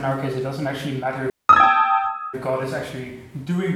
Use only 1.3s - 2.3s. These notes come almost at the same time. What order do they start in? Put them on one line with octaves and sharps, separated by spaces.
D#6 E6 G#6 G5 A5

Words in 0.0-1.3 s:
our case it doesn't actually matter